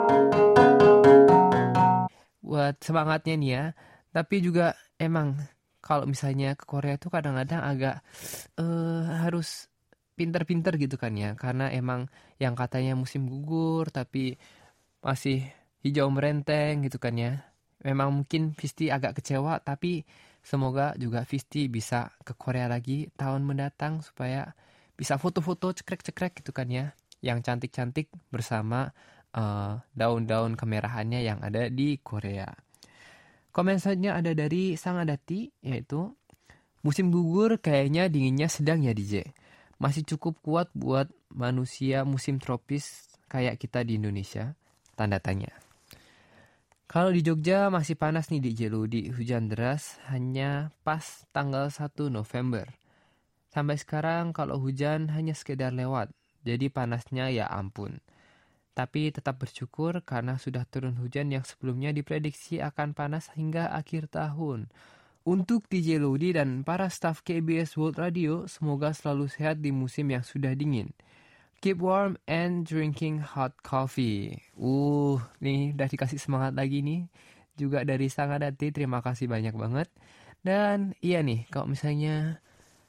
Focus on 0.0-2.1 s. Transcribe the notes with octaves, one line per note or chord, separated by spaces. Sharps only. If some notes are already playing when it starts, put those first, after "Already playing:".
Already playing: G#3 A#3
C#3
G#3
C#3 B3
G#3
C#3
F#3
B2
F#3